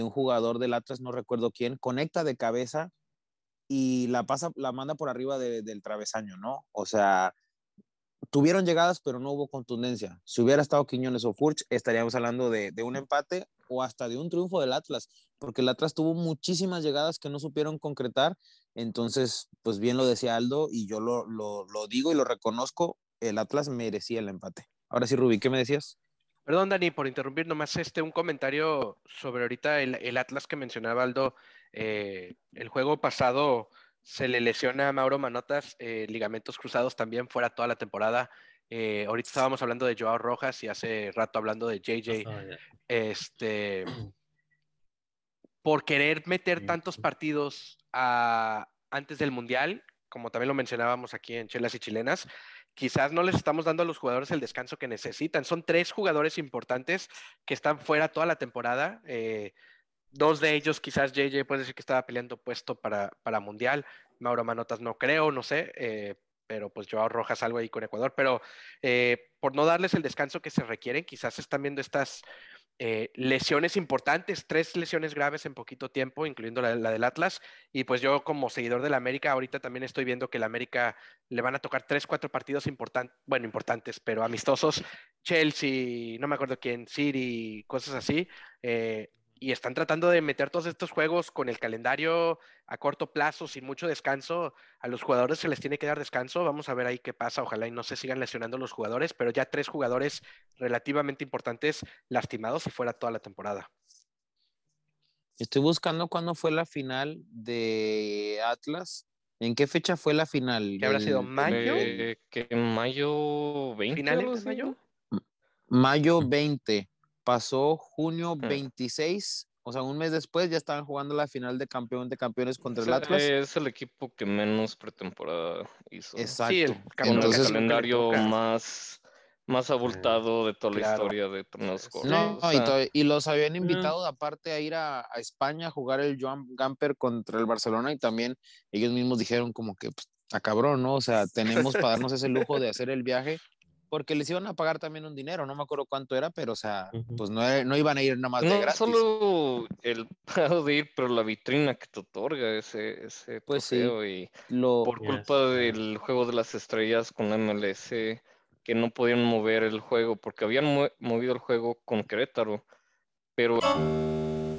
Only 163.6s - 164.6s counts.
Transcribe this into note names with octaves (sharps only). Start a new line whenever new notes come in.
C#4 D4 C#5 E5 B5
D#2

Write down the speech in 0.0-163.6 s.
un jugador del Atlas, no recuerdo quién, conecta de cabeza y la pasa, la manda por arriba de- del travesaño, ¿no? O sea, tuvieron llegadas, pero no hubo contundencia. Si hubiera estado Quiñones o Furch, estaríamos hablando de, de un empate o hasta de un triunfo del Atlas, porque el Atlas tuvo muchísimas llegadas que no supieron concretar. Entonces, pues bien lo decía Aldo y yo lo, lo, lo digo y lo reconozco, el Atlas merecía el empate. Ahora sí, Rubí, ¿qué me decías? Perdón, Dani, por interrumpir, nomás este un comentario sobre ahorita el, el Atlas que mencionaba Aldo. eh, el juego pasado se le lesiona a Mauro Manotas, eh, ligamentos cruzados también fuera toda la temporada. Eh, ahorita estábamos hablando de Joao Rojas y hace rato hablando de JJ. Ah. Este, por querer meter tantos partidos a- antes del Mundial, como también lo mencionábamos aquí en Chelas y Chilenas, quizás no les estamos dando a los jugadores el descanso que necesitan. Son tres jugadores importantes que están fuera toda la temporada. eh, dos de ellos, quizás JJ puede decir que estaba peleando puesto para, para Mundial. Mauro Manotas no creo, no sé. eh, pero pues Joao Rojas algo ahí con Ecuador. Pero eh, por no darles el descanso que se requieren, quizás están viendo estas eh, lesiones importantes, tres lesiones graves en poquito tiempo, incluyendo la, la del Atlas. Y pues yo como seguidor del América, ahorita también estoy viendo que el América le van a tocar tres, cuatro partidos importantes, bueno, importantes, pero amistosos. Chelsea, no me acuerdo quién, City, cosas así. eh, y están tratando de meter todos estos juegos con el calendario a corto plazo, sin mucho descanso. A los jugadores se les tiene que dar descanso. Vamos a ver ahí qué pasa. Ojalá y no se sigan lesionando los jugadores, pero ya tres jugadores relativamente importantes lastimados y fuera toda la temporada. Estoy buscando cuándo fue la final de Atlas. ¿En qué fecha fue la final? ¿Qué habrá sido? ¿Mayo? Eh, que en mayo 20. ¿Finales de mayo? Mayo 20. Pasó junio Ah. 26. O sea, un mes después ya estaban jugando la final de campeón de campeones contra el Sí, Atlas. Es el equipo que menos pretemporada hizo. Exacto. Sí, el el calendario más, más abultado de toda la historia de torneos. No, O y, los habían invitado aparte a ir a, a España a jugar el Joan Gamper contra el Barcelona y también ellos mismos dijeron como que pues, a cabrón, ¿no? O sea, tenemos para darnos ese lujo de hacer el viaje porque les iban a pagar también un dinero, no me acuerdo cuánto era, pero o sea, pues no, no iban a ir nada más de no gratis. solo el pago de ir, pero la vitrina que te otorga ese, ese Pues sí. y Lo, por Yes. culpa del juego de las estrellas con la MLS que no podían mover el juego porque habían movido el juego con Querétaro, pero